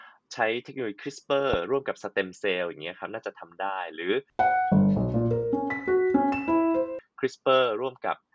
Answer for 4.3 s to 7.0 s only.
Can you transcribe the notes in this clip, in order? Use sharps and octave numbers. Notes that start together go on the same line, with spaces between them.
F#5
G1
B1
A#2
A#4
C#4
B6
F#4
C#4
E7
E4
C5